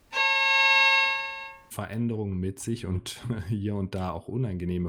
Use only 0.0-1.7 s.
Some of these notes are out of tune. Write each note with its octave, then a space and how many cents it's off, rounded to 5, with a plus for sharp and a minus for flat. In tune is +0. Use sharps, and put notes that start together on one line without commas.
C#5 -35 A5 +35